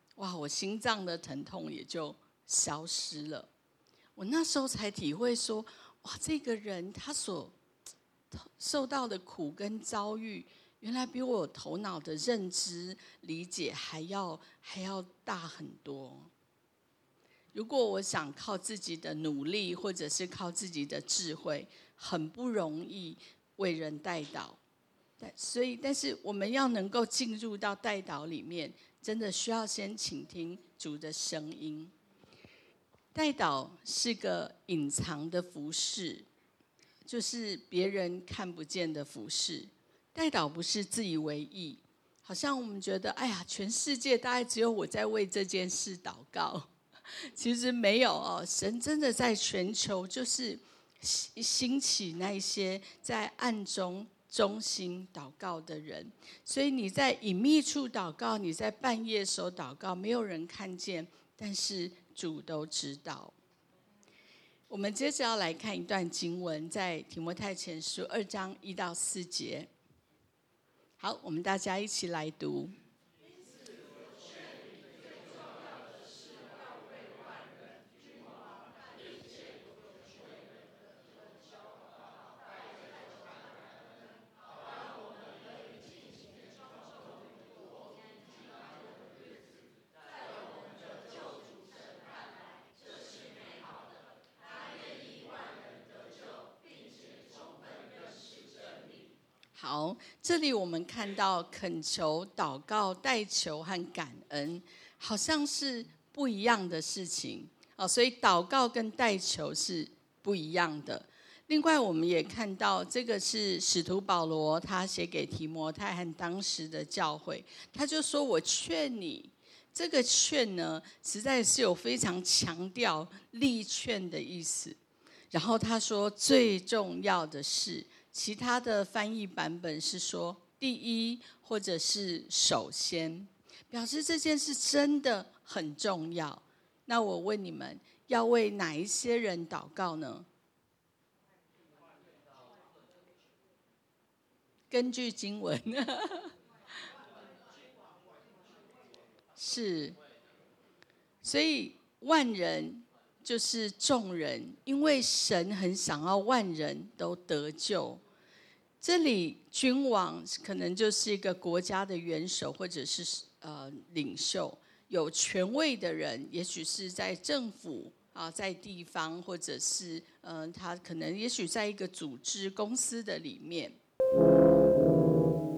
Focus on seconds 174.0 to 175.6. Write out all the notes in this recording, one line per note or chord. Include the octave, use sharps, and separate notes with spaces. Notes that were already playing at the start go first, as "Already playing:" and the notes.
Already playing: C5
C#2 C#3 E3
D#2 C#3 E3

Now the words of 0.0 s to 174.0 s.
哇！我心脏的疼痛也就消失了。我那时候才体会说，哇，这个人他所受到的苦跟遭遇，原来比我头脑的认知理解还要还要大很多。如果我想靠自己的努力，或者是靠自己的智慧，很不容易为人带导。所以，但是我们要能够进入到代祷里面，真的需要先倾听主的声音。代祷是个隐藏的服饰，就是别人看不见的服饰。代祷不是自以为意，好像我们觉得，哎呀，全世界大概只有我在为这件事祷告。其实没有哦，神真的在全球就是兴起那些在暗中。忠心祷告的人。所以你在隐秘处祷告，你在半夜时候祷告，没有人看见，但是主都知道。我们接着要来看一段经文，在提摩太前书二章一到四节。好，我们大家一起来读。好，这里我们看到恳求、祷告、代求和感恩，好像是不一样的事情哦。所以祷告跟代求是不一样的。另外，我们也看到这个是使徒保罗他写给提摩太和当时的教会，他就说：“我劝你，这个劝呢，实在是有非常强调力劝的意思。”然后他说：“最重要的是。”其他的翻译版本是说第一，或者是首先，表示这件事真的很重要。那我问你们，要为哪一些人祷告呢？根据经文，是，所以万人。就是众人，因为神很想要万人都得救。这里君王可能就是一个国家的元首，或者是呃领袖，有权位的人，也许是在政府啊，在地方，或者是嗯，他可能也许在一个组织公司的里面。